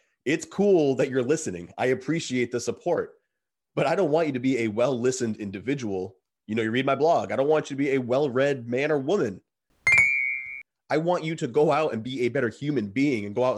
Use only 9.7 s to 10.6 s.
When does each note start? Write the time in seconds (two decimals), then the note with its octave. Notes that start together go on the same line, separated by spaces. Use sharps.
9.87 C7
9.92 D7
9.98 C#7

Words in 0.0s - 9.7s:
it's cool that you're listening. I appreciate the support. But I don't want you to be a well-listened individual. You know, you read my blog. I don't want you to be a well-read man or woman.